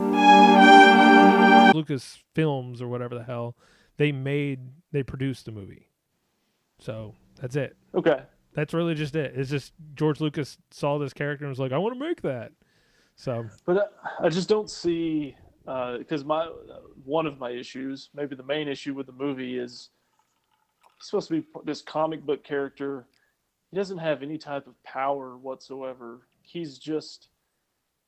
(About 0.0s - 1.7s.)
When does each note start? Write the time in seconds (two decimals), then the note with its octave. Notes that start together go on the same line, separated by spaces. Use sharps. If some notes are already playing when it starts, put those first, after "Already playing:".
Already playing: G3 A#3 D4
0.17 G#5
0.58 G5
0.99 G5
1.40 G5